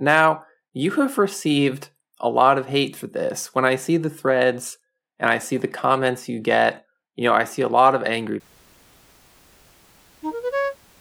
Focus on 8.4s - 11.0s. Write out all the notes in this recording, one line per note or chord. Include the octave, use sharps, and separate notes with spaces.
D#4
A#4
B4
C#5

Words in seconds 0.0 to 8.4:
Now, you have received a lot of hate for this. When I see the threads and I see the comments you get, you know, I see a lot of angry